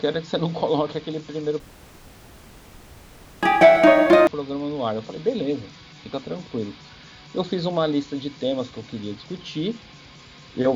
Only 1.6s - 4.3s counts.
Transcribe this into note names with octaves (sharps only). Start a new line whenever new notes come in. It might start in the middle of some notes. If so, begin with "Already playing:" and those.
G4 G#4
E5 F#5 G5
D#4 C#5
F4 D#5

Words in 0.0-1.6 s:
quero é que você não coloque aquele primeiro